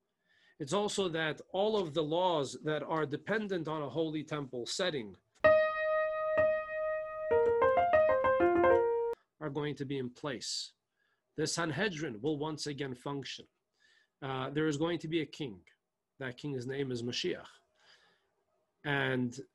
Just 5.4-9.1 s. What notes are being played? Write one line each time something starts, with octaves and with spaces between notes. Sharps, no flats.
D#5
D#5
A#4
A#4
C5
F5
D#5
C5
C5
F4
F4
C5
A#4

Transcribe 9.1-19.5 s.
are going to be in place. The Sanhedrin will once again function. Uh, there is going to be a king. That king's name is Mashiach. And